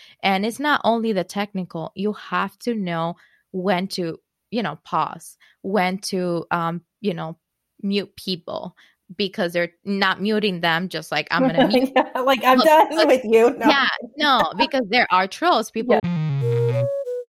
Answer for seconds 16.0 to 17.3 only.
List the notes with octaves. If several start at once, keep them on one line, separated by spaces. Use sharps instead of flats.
F3
D#3
C#3
B2 A#4
C#5
B4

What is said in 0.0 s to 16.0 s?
and it's not only the technical you have to know when to you know pause when to um you know mute people because they're not muting them just like i'm gonna mute yeah, like i'm done with you. No. yeah no because there are trolls people yes.